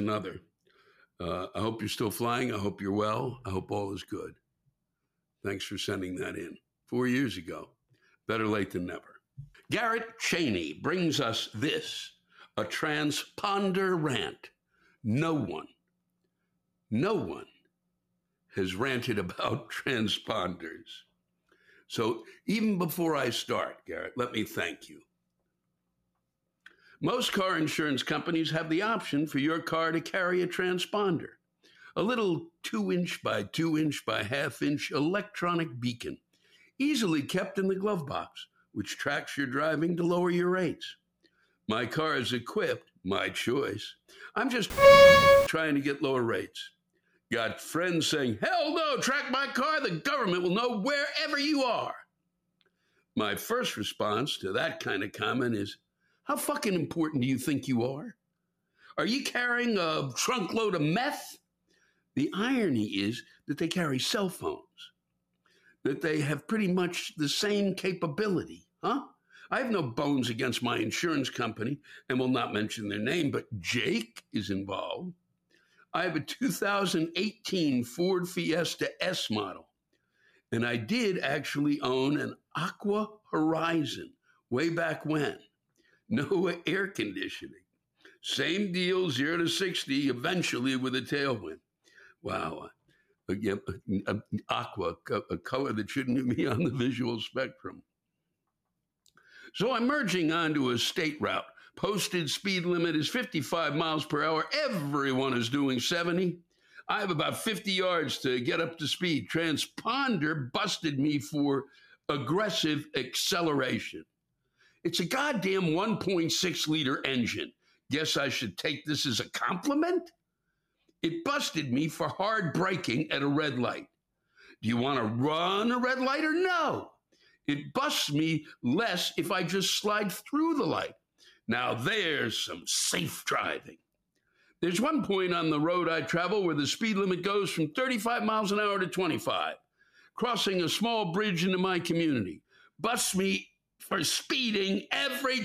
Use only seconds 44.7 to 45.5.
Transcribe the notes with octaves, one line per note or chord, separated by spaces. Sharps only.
C#5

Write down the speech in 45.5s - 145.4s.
trying to get lower rates. Got friends saying, hell no, track my car, the government will know wherever you are. My first response to that kind of comment is, how fucking important do you think you are? Are you carrying a trunk load of meth? The irony is that they carry cell phones, that they have pretty much the same capability, huh? I have no bones against my insurance company and will not mention their name, but Jake is involved. I have a 2018 Ford Fiesta S model, and I did actually own an Aqua Horizon way back when. No air conditioning. Same deal, zero to 60, eventually with a tailwind. Wow. Again, aqua, a color that shouldn't be on the visual spectrum. So I'm merging onto a state route. Posted speed limit is 55 miles per hour. Everyone is doing 70. I have about 50 yards to get up to speed. Transponder busted me for aggressive acceleration. It's a goddamn 1.6 liter engine. Guess I should take this as a compliment? It busted me for hard braking at a red light. Do you want to run a red light or no? It busts me less if I just slide through the light. Now there's some safe driving. There's one point on the road I travel where the speed limit goes from 35 miles an hour to 25, crossing a small bridge into my community. Busts me for speeding every